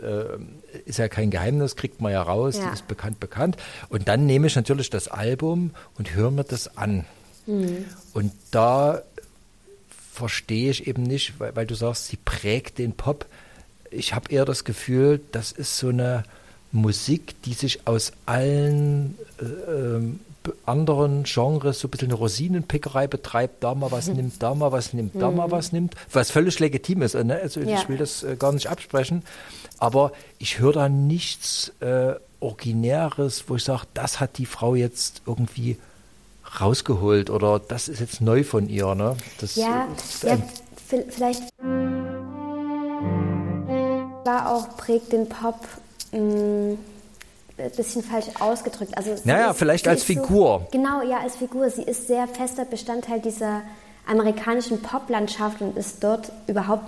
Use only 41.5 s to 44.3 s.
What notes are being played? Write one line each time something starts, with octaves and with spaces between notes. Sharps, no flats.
G2 F3 C4
D4
G2 D3 F3
C4